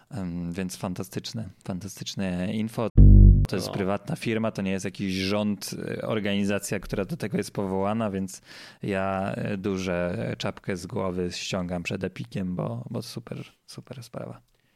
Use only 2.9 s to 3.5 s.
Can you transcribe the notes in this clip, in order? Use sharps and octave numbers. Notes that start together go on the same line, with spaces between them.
G1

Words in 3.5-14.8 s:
To jest no. prywatna firma, to nie jest jakiś rząd, e, organizacja, która do tego jest powołana, więc ja e, duże czapkę z głowy ściągam przed Epikiem, bo, bo super, super sprawa.